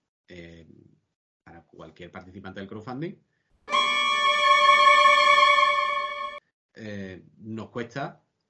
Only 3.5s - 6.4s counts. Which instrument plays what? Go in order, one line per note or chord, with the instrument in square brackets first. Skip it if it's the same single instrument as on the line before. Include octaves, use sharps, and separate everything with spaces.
[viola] D5 C#6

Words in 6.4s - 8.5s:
eh, nos cuesta